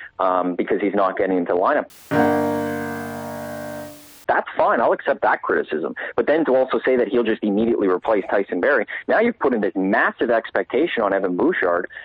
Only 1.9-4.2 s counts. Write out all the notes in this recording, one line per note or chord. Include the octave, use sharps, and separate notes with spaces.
G1 A#3 F#5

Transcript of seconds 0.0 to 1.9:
um, because he's not getting into the lineup.